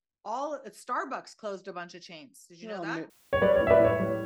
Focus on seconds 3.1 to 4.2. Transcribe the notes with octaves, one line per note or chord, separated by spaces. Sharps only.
C#5
G3 B4 D5
C#5
A2
E5
B4 D5
A2 C#5
G3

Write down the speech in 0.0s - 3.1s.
all Starbucks closed a bunch of chains. Did you Well, know that?